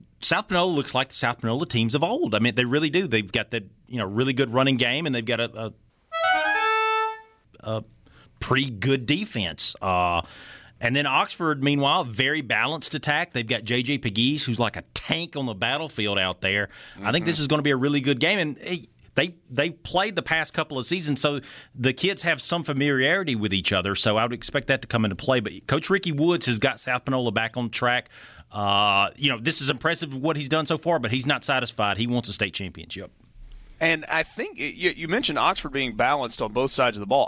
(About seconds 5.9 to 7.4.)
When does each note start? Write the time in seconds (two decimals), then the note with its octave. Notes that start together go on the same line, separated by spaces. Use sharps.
6.14 E5
6.24 F#5
6.34 D#4
6.44 G#5
6.54 A4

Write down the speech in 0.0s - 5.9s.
South Panola looks like the South Panola teams of old. I mean, they really do. They've got that you know really good running game, and they've got a, a,